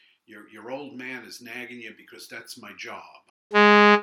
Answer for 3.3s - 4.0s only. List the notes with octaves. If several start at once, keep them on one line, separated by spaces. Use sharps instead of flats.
G#3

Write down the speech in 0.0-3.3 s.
your your old man is nagging you because that's my job.